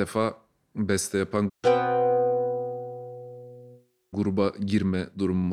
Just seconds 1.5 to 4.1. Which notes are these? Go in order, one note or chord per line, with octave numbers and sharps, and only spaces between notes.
B2 B3 C4 G5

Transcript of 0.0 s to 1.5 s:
defa beste yapan